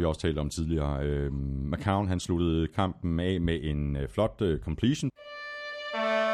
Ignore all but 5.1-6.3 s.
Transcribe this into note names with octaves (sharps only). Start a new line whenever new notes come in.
D5
A3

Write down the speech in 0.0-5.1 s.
også talt om tidligere. Øh, McCown, han sluttede kampen af med en øh, flot øh, completion